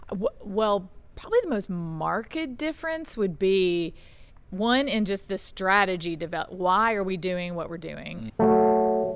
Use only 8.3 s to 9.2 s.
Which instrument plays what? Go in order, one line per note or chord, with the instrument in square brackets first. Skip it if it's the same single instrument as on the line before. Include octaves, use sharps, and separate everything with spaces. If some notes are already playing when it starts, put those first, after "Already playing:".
[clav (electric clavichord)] F#3 A3